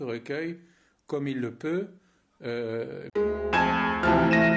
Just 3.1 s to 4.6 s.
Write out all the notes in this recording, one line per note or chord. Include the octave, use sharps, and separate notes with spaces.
D2 G#3
F2 G#5 A5 G#6 E7
D2 C3 E3 F3 A5 F6
A3 A#6 D#7 E7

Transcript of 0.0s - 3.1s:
recueille, comme il le peut, euh,